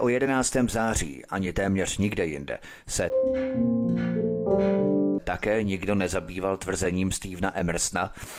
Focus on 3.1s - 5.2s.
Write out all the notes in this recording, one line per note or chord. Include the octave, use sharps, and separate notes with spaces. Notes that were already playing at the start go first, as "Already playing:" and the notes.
Already playing: C5
C4
A#2
F3
A3
G3 D5
D3